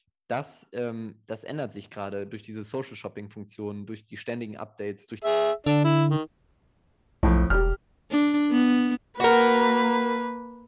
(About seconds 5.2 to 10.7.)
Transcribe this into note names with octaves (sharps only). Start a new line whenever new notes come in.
G#4 E5
D3 D4
E4
D#3
B1 F2 A2
E1 G4 F6
D4
B3
A#3 F#4 A#4 B4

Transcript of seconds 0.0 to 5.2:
das, ähm, das ändert sich gerade durch diese Social Shopping-Funktionen, durch die ständigen Updates, durch